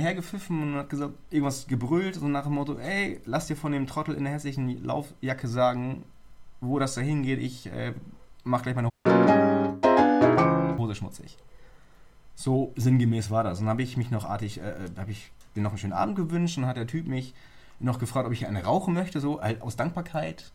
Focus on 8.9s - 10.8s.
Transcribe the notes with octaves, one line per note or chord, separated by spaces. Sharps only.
B2 F#3 A#3 B3 C#4 F4
G#2 G3 C#4 D#5 G#5
C4 F4 G#4 D#5 E5 A#5
B3 D4 F5 G#5
B2 D#4 E4 G#4
C#2 E3 C5 D6 C#7